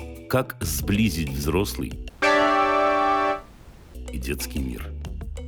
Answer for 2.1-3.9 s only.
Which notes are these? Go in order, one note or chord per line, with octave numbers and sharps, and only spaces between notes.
D4 G4 C#5 D5 E5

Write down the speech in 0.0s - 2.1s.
как сблизить взрослый